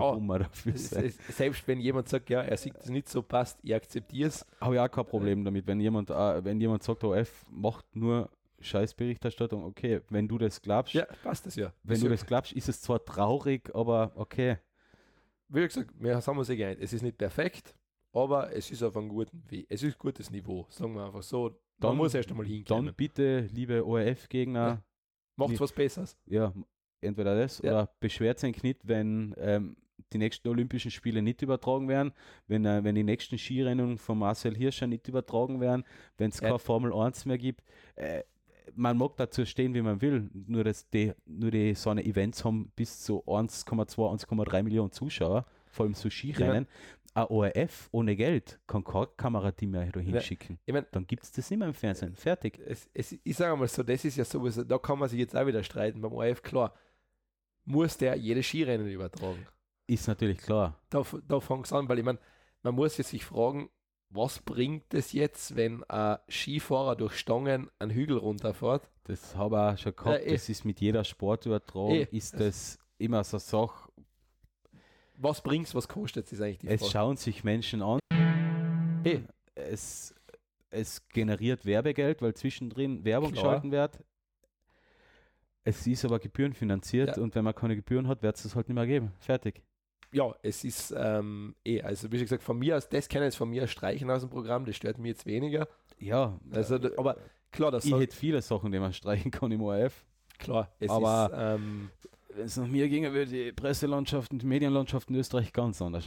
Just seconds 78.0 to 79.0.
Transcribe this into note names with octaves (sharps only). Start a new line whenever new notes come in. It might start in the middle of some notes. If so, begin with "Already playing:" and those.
D3 E3